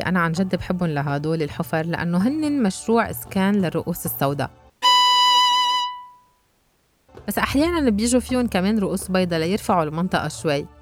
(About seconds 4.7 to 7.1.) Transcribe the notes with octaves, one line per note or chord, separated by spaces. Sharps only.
B5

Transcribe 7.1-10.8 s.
بس أحيانا بيجوا فيهم كمان رؤوس بيضاء ليرفعوا المنطقة شوي.